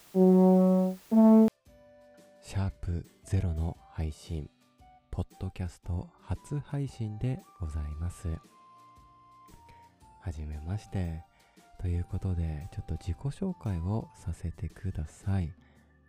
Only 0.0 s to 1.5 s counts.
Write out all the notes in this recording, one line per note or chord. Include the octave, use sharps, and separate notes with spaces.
F#3
A3